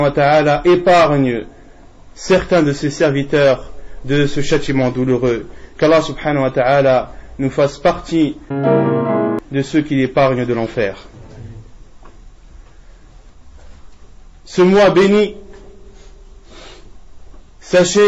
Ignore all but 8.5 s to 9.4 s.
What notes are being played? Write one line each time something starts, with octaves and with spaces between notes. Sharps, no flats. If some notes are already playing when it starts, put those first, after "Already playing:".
Already playing: C#3
G3 A#3 E4
A#2
G#3 E4